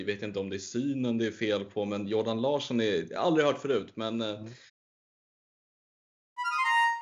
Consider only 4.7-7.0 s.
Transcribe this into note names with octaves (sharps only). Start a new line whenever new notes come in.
B5
F6
D#6
C6
A#5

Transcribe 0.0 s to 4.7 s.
Jag vet inte om det är synen det är fel på, men Jordan Larsson är, jag har aldrig hört förut, men eh, mm.